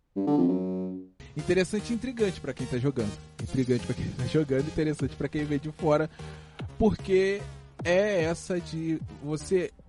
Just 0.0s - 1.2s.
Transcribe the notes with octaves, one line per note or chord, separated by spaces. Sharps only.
G2
D3
F2
F#2